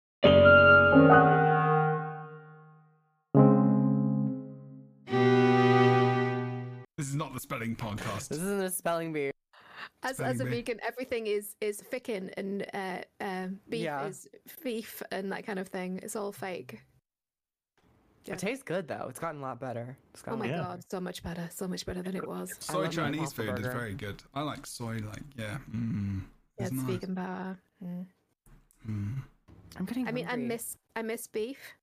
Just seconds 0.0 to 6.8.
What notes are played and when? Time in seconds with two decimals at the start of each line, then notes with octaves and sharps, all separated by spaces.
0.24 F#1 G#4 D5 F7 G7
0.46 F6
0.92 D#3 C4 C#4
1.10 F#5 D#6 F#6
3.35 C#3 G#3 C4
5.10 B2 B3 G4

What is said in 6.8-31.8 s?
this is not the spelling podcast. This isn't a spelling bee. As, as a bee. vegan, everything is is ficken and uh, um, beef Yeah. is beef and that kind of thing. It's all fake. Yeah. It tastes good though. It's gotten a lot better. It's Oh my Yeah. god, so much better, so much better than it was. Soy Chinese Impossible food is very good. I like soy, like, yeah. Mm, Yeah, it's it's nice. vegan power. Mm. Mm. I'm getting. I mean, I miss I miss beef.